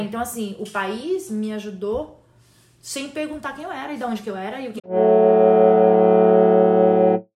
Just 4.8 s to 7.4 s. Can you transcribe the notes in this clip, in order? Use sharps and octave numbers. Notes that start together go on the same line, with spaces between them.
A2 F#3